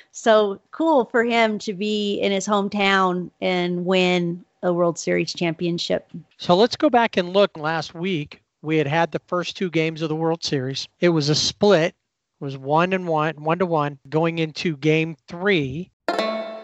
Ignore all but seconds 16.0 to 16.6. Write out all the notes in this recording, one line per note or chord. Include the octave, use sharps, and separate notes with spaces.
F4
A4
A3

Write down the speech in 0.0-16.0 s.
So cool for him to be in his hometown and win a World Series championship. So let's go back and look last week. We had had the first two games of the World Series. It was a split. It was one and one, one to one, going into game three.